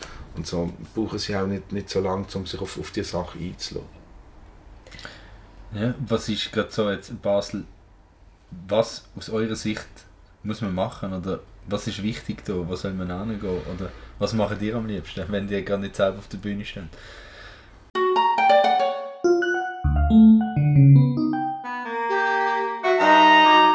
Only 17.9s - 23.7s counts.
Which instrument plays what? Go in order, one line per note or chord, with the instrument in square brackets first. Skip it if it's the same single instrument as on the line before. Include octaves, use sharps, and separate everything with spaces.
[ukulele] F#4
A#5
G5
D5
F#5
C#5
[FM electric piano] F4
F#6
F#5
D2
F5
A3
F#5
D3
C#3
B3
D#4
G5
[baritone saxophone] B3
A#3
[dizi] G4
[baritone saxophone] F#4 [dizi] E5
[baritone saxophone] G2 [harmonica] D#4 A#5
[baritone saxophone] F#3 [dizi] D6